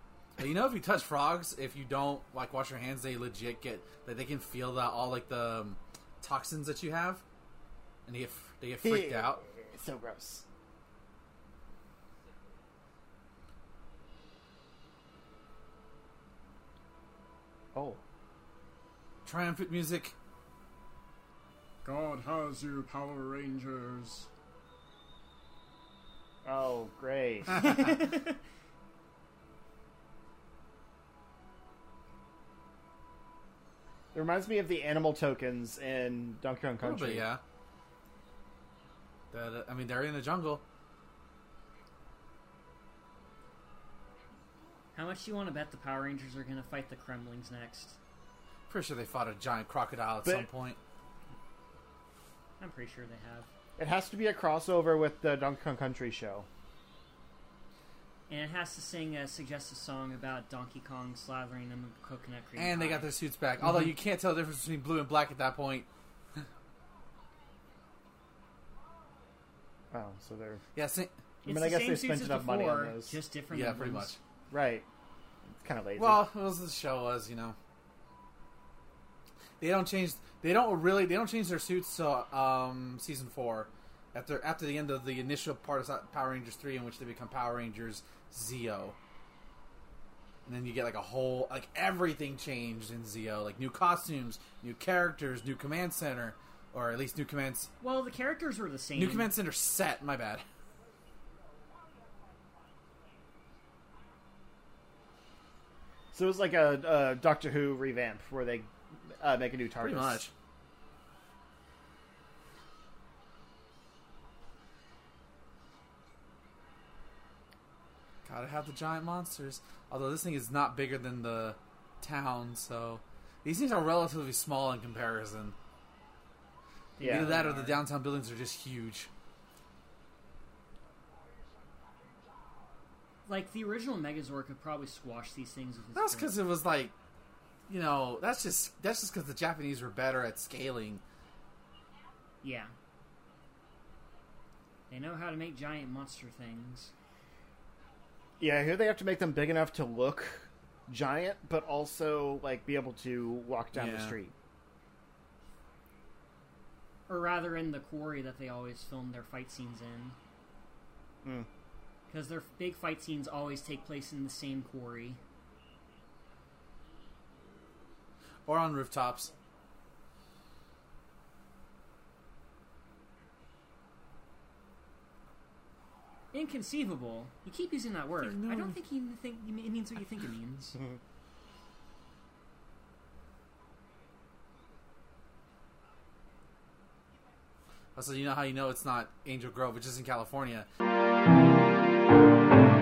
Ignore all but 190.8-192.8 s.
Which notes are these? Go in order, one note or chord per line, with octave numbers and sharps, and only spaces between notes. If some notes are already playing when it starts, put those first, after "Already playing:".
Already playing: G3 A#3 F4
C3 E3
A#2 D3 G3 A#3 D4
A2 C3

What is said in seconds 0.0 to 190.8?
You know, if you touch frogs, if you don't like wash your hands, they legit get like they can feel that all like the um, toxins that you have, and they get they get freaked out. It's so gross. Oh, Triumphant music. God has you, Power Rangers. Oh, great. It reminds me of the animal tokens in Donkey Kong Country. bit, yeah. That uh, I mean, they're in the jungle. How much do you want to bet the Power Rangers are going to fight the Kremlings next? Pretty sure they fought a giant crocodile at But- some point. I'm pretty sure they have. It has to be a crossover with the Donkey Kong Country show. And it has to sing a suggestive song about Donkey Kong slathering them with coconut cream. And they got their suits back. Although mhm. you can't tell the difference between blue and black at that point. Oh, so they're Yeah, see, I It's mean, I guess same they suits spent as enough money on those. Just different. yeah, emblems. pretty much. right. It's kind of lazy. Well, it was the show was, you know. They don't change. They don't really. They don't change their suits till um, season four, after after the end of the initial part of Power Rangers three, in which they become Power Rangers Zeo. And then you get like a whole like everything changed in Zeo, like new costumes, new characters, new command center, or at least new commands. Well, the characters were the same. New command center set. My bad. so it was like a, a Doctor Who revamp where they uh, make a new TARDIS. Pretty much. Gotta have the giant monsters. Although this thing is not bigger than the town, so these things are relatively small in comparison. Yeah. Either that or the downtown buildings are just huge. Like the original Megazord could probably squash these things. With his That's because it was like, you know, that's just that's just because the Japanese were better at scaling. Yeah. They know how to make giant monster things. Yeah, here they have to make them big enough to look giant, but also like be able to walk down the street. Or rather, in the quarry that they always film their fight scenes in. Hmm. Because their big fight scenes always take place in the same quarry. Or on rooftops. Inconceivable. You keep using that word. No. I don't think you think it means what you think it means. Also, you know how you know it's not Angel Grove, which is in California.